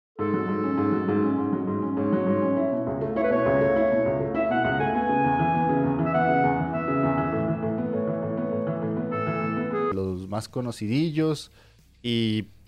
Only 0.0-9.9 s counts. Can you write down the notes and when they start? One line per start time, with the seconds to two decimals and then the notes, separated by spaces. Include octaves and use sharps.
0.18 G#2 A4
0.34 F#3
0.48 G#2
0.64 C#4
0.77 G#2
0.92 F#3
1.08 G#2
1.23 C#4
1.38 G#2
1.53 F#3
1.67 G#2
1.82 C#4
1.97 G#2 C#5
2.12 F#3
2.27 G#2
2.42 C#4
2.57 E4
2.72 B2
2.87 C#2
3.01 A3
3.16 E4 C#5
3.23 B4
3.30 B2 C#5
3.46 C#2
3.61 A3
3.76 E4
3.91 B2
4.06 C#2
4.20 A3
4.35 E4 E5
4.50 B2 F#5
4.65 C#2 F#5
4.80 A3 G#5
4.95 B3 G#5
5.09 C#3
5.24 E2
5.39 E3
5.55 B3
5.69 C#3
5.84 E2
5.99 E3
6.05 E5
6.14 B3 F#5
6.28 C#3
6.44 E2
6.58 E3
6.73 B3 E5
6.88 C#3
7.03 E2
7.18 E3
7.32 A2
7.48 E3
7.63 A2
7.78 B3
7.93 A2 C#5
8.07 E3
8.22 A2
8.37 B3
8.52 A2
8.67 E3
8.82 A2
8.97 B3
9.11 A2 A4
9.27 E3
9.41 A2
9.56 B3
9.71 B3 G#4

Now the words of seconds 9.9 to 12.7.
los más conocidillos. Y